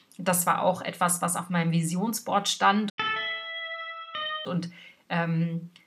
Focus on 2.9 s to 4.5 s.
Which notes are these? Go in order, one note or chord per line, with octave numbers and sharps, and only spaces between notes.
A4
E5
D#5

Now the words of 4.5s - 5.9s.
Und ähm,